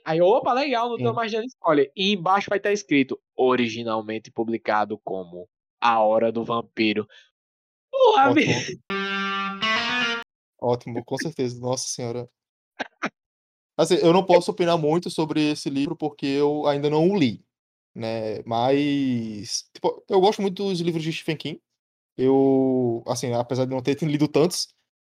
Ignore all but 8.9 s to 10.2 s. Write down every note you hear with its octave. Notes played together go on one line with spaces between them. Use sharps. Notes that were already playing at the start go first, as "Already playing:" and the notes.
Already playing: G3
A3
A#3
B3
A#3